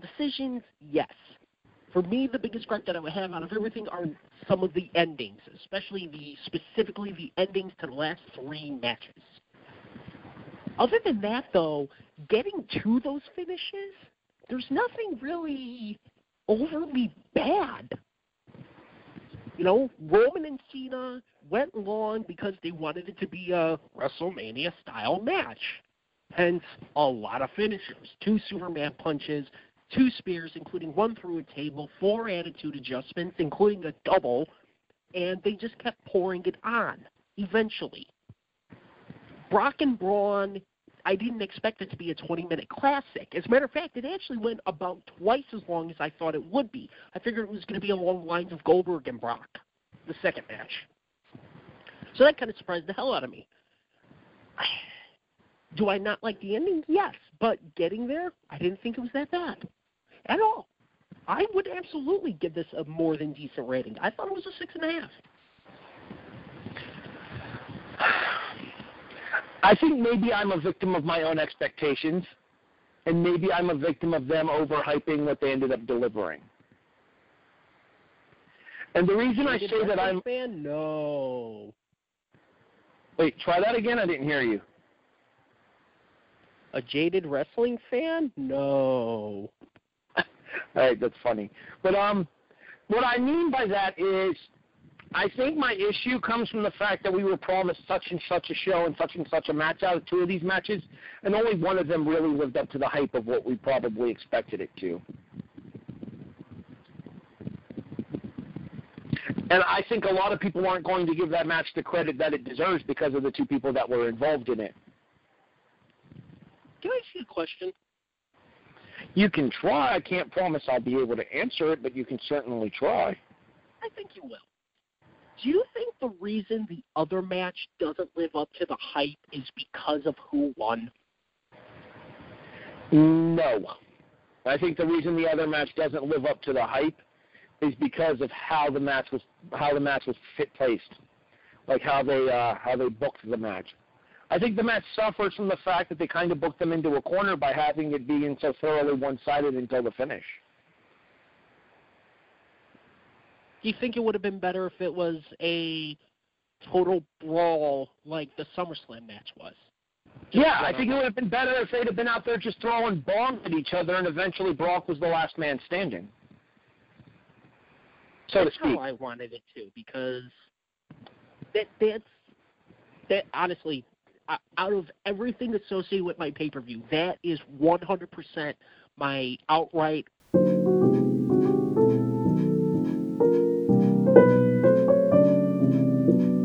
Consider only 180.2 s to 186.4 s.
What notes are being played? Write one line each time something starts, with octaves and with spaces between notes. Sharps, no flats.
D3 F#3 A#3 D#4 C5
F#4
C3 F3 G#3 B3 D#4 G4
D3 F3 G#3 C4 D#4 F#4
G4
B2 G#3 C4 E4 A4
D#3 F#3 B3 D#4
F3 A3 C4 D#4
F3 A3 C#4 A#4
C3 E3 G3 A#3 D4
C5
B2 F#3 B3 D#4 B4
F#3 A3 C4 C5
C#5
C#3 F#3 A3 D4 D5
C3 E3 G#3 C#4 E4
F#3 B3 D4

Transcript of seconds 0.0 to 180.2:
decisions? Yes. For me, the biggest gripe that I would have out of everything are some of the endings, especially the specifically the endings to the last three matches. Other than that, though, getting to those finishes, there's nothing really overly bad. You know, Roman and Cena went long because they wanted it to be a WrestleMania style match. Hence, a lot of finishers. Two Superman punches, two spears, including one through a table, four attitude adjustments, including a double, and they just kept pouring it on eventually. Brock and Braun I didn't expect it to be a 20 minute classic. As a matter of fact, it actually went about twice as long as I thought it would be. I figured it was going to be along the lines of Goldberg and Brock, the second match. So that kind of surprised the hell out of me. Do I not like the ending? Yes. But getting there, I didn't think it was that bad at all. I would absolutely give this a more than decent rating. I thought it was a six and a half. I think maybe I'm a victim of my own expectations, and maybe I'm a victim of them overhyping what they ended up delivering. And the reason I say that I'm fan, no. Wait, try that again. I didn't hear you. A jaded wrestling fan? No. All right, that's funny. But um, what I mean by that is I think my issue comes from the fact that we were promised such and such a show and such and such a match out of two of these matches, and only one of them really lived up to the hype of what we probably expected it to. And I think a lot of people aren't going to give that match the credit that it deserves because of the two people that were involved in it. Can I ask you a question? You can try. I can't promise I'll be able to answer it, but you can certainly try. I think you will. Do you think the reason the other match doesn't live up to the hype is because of who won? No. I think the reason the other match doesn't live up to the hype is because of how the match was how the match was fit placed, like how they uh, how they booked the match. I think the match suffers from the fact that they kind of booked them into a corner by having it being so thoroughly one-sided until the finish. Do you think it would have been better if it was a total brawl like the SummerSlam match was? Yeah, I think it would have been better if they'd have been out there just throwing bombs at each other, and eventually Brock was the last man standing. So that's to speak. how I wanted it to, because that that's that honestly, out of everything associated with my pay per view, that is 100% my outright